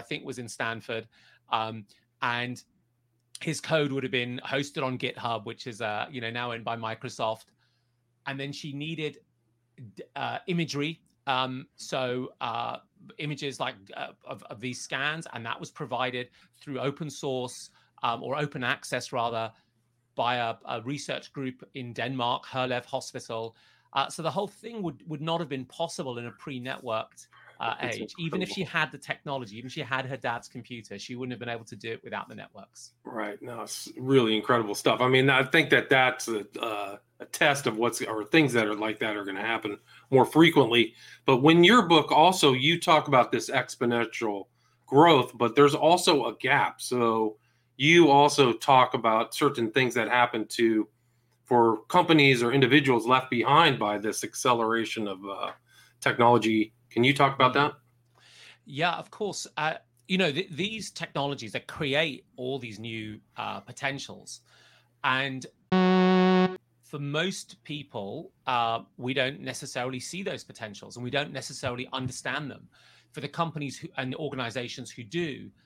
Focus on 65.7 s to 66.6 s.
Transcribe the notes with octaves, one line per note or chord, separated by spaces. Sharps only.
F#3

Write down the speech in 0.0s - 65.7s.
think was in Stanford, um, and his code would have been hosted on GitHub, which is uh, you know now owned by Microsoft. And then she needed uh, imagery, um, so uh, images like uh, of, of, these scans, and that was provided through open source um, or open access rather by a, a, research group in Denmark, Herlev Hospital. Uh, so the whole thing would would not have been possible in a pre-networked uh, age. Even if she had the technology, even if she had her dad's computer, she wouldn't have been able to do it without the networks. Right. No, it's really incredible stuff. I mean, I think that that's a, uh, a test of what's or things that are like that are going to happen more frequently. But when your book also you talk about this exponential growth, but there's also a gap. So you also talk about certain things that happen to for companies or individuals left behind by this acceleration of uh, technology can you talk about that? Yeah, of course. Uh, you know, th- these technologies that create all these new uh, potentials. And